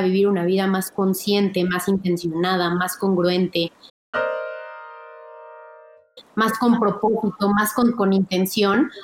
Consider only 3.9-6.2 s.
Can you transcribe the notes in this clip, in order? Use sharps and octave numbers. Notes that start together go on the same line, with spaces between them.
A#4 C5 D5 D#5 F6 F#6